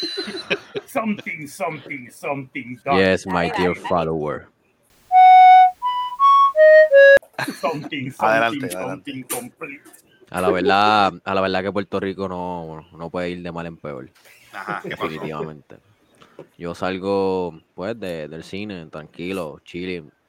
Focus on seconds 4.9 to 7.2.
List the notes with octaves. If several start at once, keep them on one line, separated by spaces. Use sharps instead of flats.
F#5
B5
C#6
D#5
C#5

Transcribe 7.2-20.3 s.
Something, something, Adelante, something complete. A la verdad, a la verdad que Puerto Rico no, no puede ir de mal en peor, Ajá, ¿qué pasó? definitivamente. Yo salgo pues de- del cine, tranquilo, chilling,